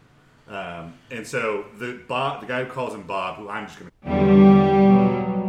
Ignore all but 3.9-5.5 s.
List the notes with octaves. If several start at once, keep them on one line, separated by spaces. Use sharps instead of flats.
E2 D3 F#3 G3
B2 F#3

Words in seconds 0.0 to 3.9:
Um, and so the Bob, the guy who calls him Bob, who I'm just going